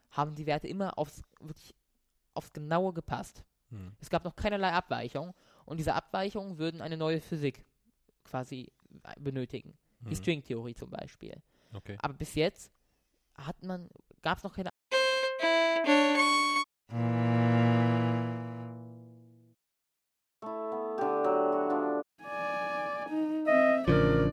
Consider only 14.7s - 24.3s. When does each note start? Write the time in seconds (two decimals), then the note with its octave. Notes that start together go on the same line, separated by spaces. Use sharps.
14.92 C5
15.39 E4
15.86 D4 C#5
16.17 C#6
16.91 A#2 E3
20.42 A3 E4
20.72 B3
20.98 D3 G4
21.24 F#3
21.52 F#4
21.70 F3 D4
22.24 D5 G#5
23.09 D#4
23.47 C4 D#5 E5
23.88 A1 C#3 F3 D4 A#4 D5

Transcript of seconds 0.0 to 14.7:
haben die Werte immer aufs, wirklich aufs Genaue gepasst. Hm. Es gab noch keinerlei Abweichung und diese Abweichungen würden eine neue Physik quasi benötigen. Die Hm. Stringtheorie zum Beispiel. Okay. Aber bis jetzt hat man, gab es noch keine